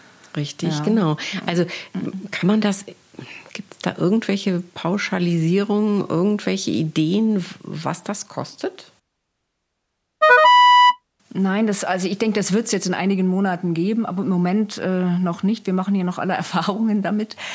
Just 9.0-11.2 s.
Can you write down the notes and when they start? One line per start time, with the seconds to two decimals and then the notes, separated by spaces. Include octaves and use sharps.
10.22 D#5
10.30 B4
10.37 D#5
10.44 B5